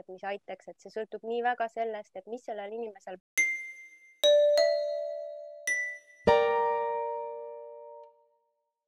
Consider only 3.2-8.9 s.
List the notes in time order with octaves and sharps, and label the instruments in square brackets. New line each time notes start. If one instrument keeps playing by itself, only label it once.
[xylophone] C7
D5
E5
B6
[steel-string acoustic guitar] A#4 D5 G5 A#5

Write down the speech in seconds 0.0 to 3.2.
et mis aitaks, et see sõltub nii väga sellest, et mis sellel inimesel